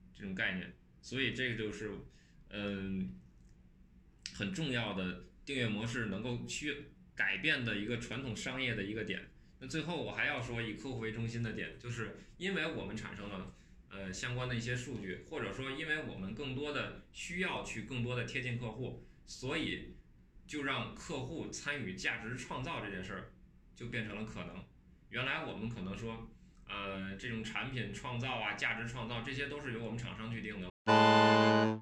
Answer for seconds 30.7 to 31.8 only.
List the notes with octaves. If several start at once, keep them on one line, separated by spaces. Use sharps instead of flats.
A2 G#3 A5 C6 F#6